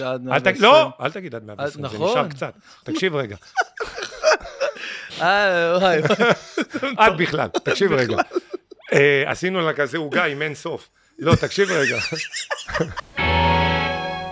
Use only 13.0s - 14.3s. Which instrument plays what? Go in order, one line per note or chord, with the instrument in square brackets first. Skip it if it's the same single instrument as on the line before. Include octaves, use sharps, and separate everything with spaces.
[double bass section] E2 [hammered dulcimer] F#3 [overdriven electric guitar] C#4 A4 [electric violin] C#5 G#5